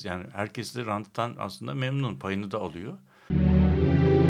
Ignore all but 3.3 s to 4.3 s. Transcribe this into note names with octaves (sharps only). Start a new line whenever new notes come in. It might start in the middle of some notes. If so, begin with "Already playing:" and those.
Already playing: D#2 D3 F#3
F2 C#3 E3 G4